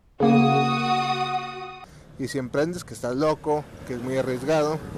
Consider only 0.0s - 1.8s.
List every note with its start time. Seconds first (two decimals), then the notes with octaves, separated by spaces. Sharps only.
0.20 C#3 A#3 F#4 F#5 D#6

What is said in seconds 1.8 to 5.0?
Y si emprendes, que estás loco, que es muy arriesgado.